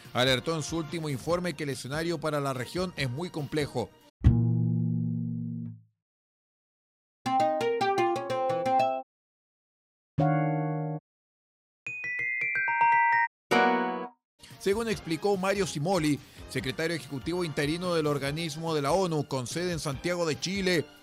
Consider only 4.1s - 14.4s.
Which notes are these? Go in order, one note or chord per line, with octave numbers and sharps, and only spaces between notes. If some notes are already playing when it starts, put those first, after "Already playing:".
A#2 E3
C4
D#4
A#4
G4
F4
C#4
C4
E3
C4
E5
D#3 D4 C#5 F5 F#5
D#7
B6
C7
D7
G6
A#5
A#5
B6
A#6
F#3 A#3 B3 E4 A#4 F#5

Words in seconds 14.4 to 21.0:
Según explicó Mario Simoli, secretario ejecutivo interino del organismo de la ONU con sede en Santiago de Chile,